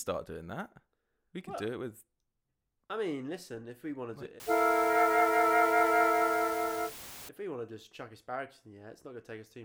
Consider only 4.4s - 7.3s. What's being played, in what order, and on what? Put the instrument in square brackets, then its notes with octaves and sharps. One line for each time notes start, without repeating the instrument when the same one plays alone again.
[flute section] E4 A4 A#4 F5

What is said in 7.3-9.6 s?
if we want to just chuck asparagus in the air, it's not going to take us too